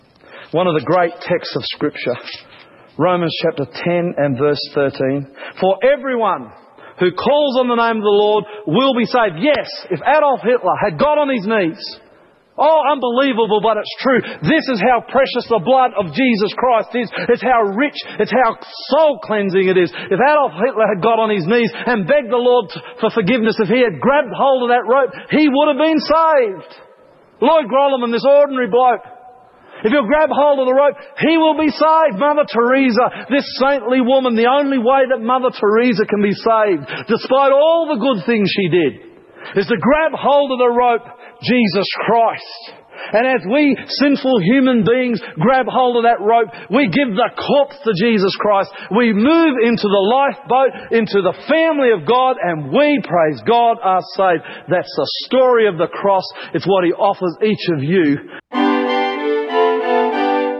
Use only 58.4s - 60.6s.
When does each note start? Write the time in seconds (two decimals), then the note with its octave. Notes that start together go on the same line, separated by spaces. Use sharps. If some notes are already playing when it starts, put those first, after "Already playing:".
58.54 B3 D4 G4 C6
58.86 D4 G4 C6
59.18 D4 A4
59.49 C4 F4 A4 B5
59.80 B3 F4 A4 A5
60.12 B3 D4 G4 G5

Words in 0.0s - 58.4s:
One of the great texts of scripture. Romans chapter 10 and verse 13. For everyone who calls on the name of the Lord will be saved. Yes, if Adolf Hitler had got on his knees, Oh, unbelievable, but it's true. This is how precious the blood of Jesus Christ is. It's how rich, it's how soul cleansing it is. If Adolf Hitler had got on his knees and begged the Lord for forgiveness, if he had grabbed hold of that rope, he would have been saved. Lloyd Grolimund, this ordinary bloke, if you'll grab hold of the rope, he will be saved. Mother Teresa, this saintly woman, the only way that Mother Teresa can be saved, despite all the good things she did, is to grab hold of the rope, Jesus Christ. And as we sinful human beings grab hold of that rope, we give the corpse to Jesus Christ. We move into the lifeboat, into the family of God, and we, praise God, are saved. That's the story of the cross. It's what He offers each of you